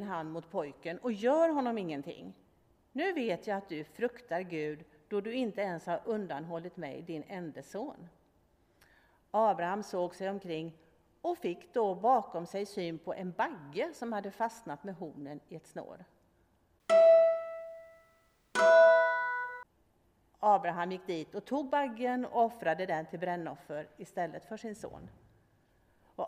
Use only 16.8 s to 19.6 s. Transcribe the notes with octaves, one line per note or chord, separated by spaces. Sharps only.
E5
B4 E5